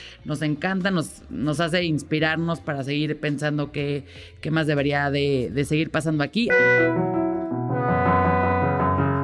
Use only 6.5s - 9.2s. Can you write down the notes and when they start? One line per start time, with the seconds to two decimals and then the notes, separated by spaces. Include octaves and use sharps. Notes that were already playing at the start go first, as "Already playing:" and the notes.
Already playing: F#3 B4
6.59 B2
6.78 E4
6.96 F#3
7.14 E4
7.33 E4
7.51 B2
7.69 C#3 B3
7.88 F#2
8.06 F#2
8.25 F#2
8.43 F#2
8.62 C#3
8.80 F#2
8.98 C#3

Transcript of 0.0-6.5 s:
nos encanta, nos, hace inspirarnos para seguir pensando qué, más debería de, de seguir pasando aquí.